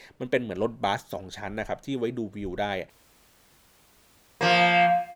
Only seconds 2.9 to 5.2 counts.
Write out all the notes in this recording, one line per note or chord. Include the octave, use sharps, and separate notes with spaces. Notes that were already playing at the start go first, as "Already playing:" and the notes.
F3 A#3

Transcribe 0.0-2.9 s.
มันเป็นเหมือนรถบัสสองชั้นนะครับที่ไว้ดูวิวได้